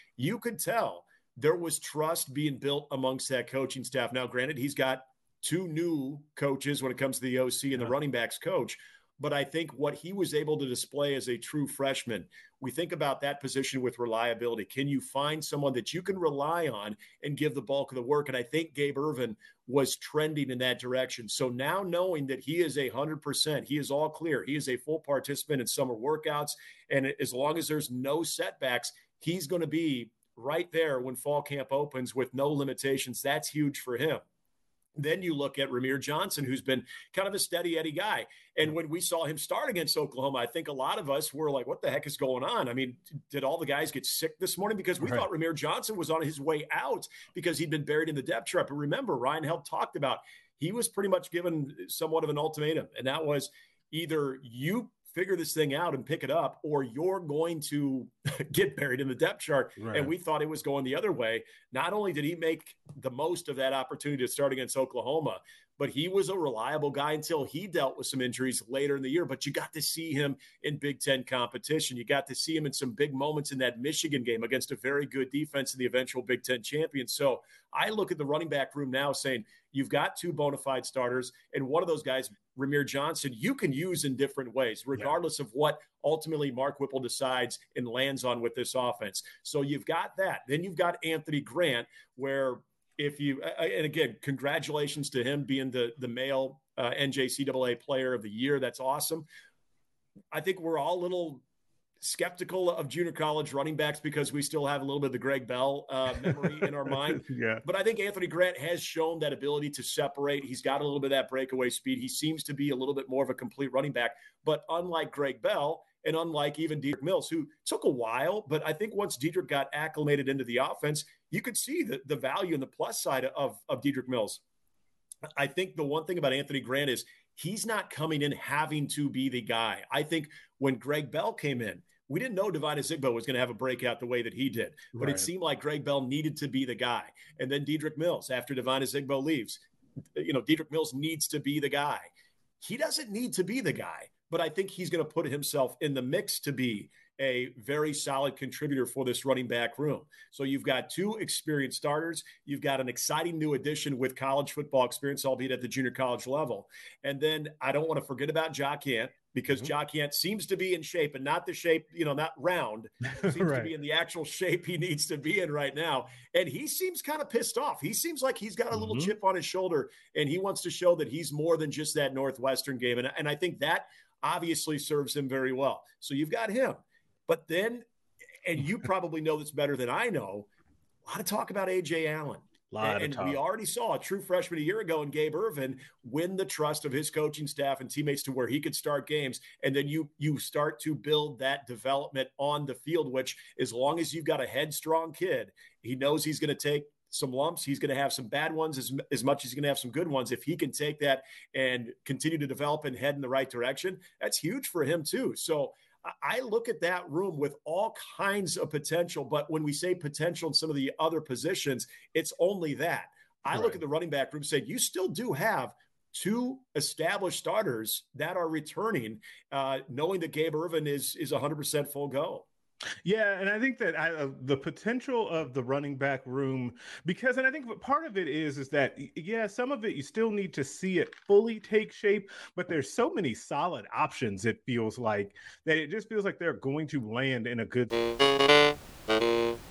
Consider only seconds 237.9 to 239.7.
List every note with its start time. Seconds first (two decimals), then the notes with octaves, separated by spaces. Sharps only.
237.91 A#2
238.20 C#3
238.39 C#3
238.48 D3
239.09 A2
239.20 A#2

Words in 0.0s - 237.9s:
you could tell there was trust being built amongst that coaching staff. Now, granted, he's got two new coaches when it comes to the OC and yeah. the running backs coach. But I think what he was able to display as a true freshman, we think about that position with reliability. Can you find someone that you can rely on and give the bulk of the work? And I think Gabe Ervin was trending in that direction. So now knowing that he is a hundred percent, he is all clear. He is a full participant in summer workouts. And as long as there's no setbacks, he's going to be right there when fall camp opens with no limitations. That's huge for him. Then you look at Rahmir Johnson, who's been kind of a steady Eddie guy. And when we saw him start against Oklahoma, I think a lot of us were like, what the heck is going on? I mean, did all the guys get sick this morning? Because we right. thought Rahmir Johnson was on his way out because he'd been buried in the depth chart. But remember, Ryan Held talked about he was pretty much given somewhat of an ultimatum, and that was either you figure this thing out and pick it up, or you're going to get buried in the depth chart. Right. And we thought it was going the other way. Not only did he make the most of that opportunity to start against Oklahoma, but he was a reliable guy until he dealt with some injuries later in the year. But you got to see him in Big Ten competition. You got to see him in some big moments in that Michigan game against a very good defense in the eventual Big Ten champion. So I look at the running back room now saying, you've got two bona fide starters, and one of those guys, Rahmir Johnson, you can use in different ways, regardless yeah. of what ultimately Mark Whipple decides and lands on with this offense. So you've got that. Then you've got Anthony Grant, where if you and again, congratulations to him being the the male uh, NJCAA Player of the Year. That's awesome. I think we're all a little skeptical of junior college running backs because we still have a little bit of the Greg Bell uh, memory in our mind. yeah. But I think Anthony Grant has shown that ability to separate. He's got a little bit of that breakaway speed. He seems to be a little bit more of a complete running back. But unlike Greg Bell, and unlike even Dedrick Mills, who took a while, but I think once Dedrick got acclimated into the offense, you could see the, the value and the plus side of, of Dedrick Mills. I think the one thing about Anthony Grant is he's not coming in having to be the guy. I think when Greg Bell came in, we didn't know Devine Ozigbo was going to have a breakout the way that he did, but right. it seemed like Greg Bell needed to be the guy. And then Dedrick Mills, after Devine Ozigbo leaves, you know, Dedrick Mills needs to be the guy. He doesn't need to be the guy but I think he's going to put himself in the mix to be a very solid contributor for this running back room. So you've got two experienced starters. You've got an exciting new addition with college football experience, albeit at the junior college level. And then I don't want to forget about Jaquez Yant because mm-hmm. seems to be in shape and not the shape, you know, not round, seems right. to be in the actual shape he needs to be in right now. And he seems kind of pissed off. He seems like he's got a little mm-hmm. chip on his shoulder and he wants to show that he's more than just that Northwestern game. And, and I think that obviously serves him very well. So you've got him. But then, and you probably know this better than I know, a lot of talk about Ajay Allen. and, and we already saw a true freshman a year ago in Gabe Ervin win the trust of his coaching staff and teammates to where he could start games. And then you you start to build that development on the field, which as long as you've got a headstrong kid, he knows he's going to take some lumps. He's going to have some bad ones as, as much as he's going to have some good ones. If he can take that and continue to develop and head in the right direction, that's huge for him too. So I look at that room with all kinds of potential. But when we say potential in some of the other positions, it's only that. I right. look at the running back room saying you still do have two established starters that are returning, uh, knowing that Gabe Ervin is is 100% full go. Yeah, and I think that I, uh, the potential of the running back room, because, and I think part of it is, is that yeah, some of it you still need to see it fully take shape, but there's so many solid options. It feels like that it just feels like they're going to land in a good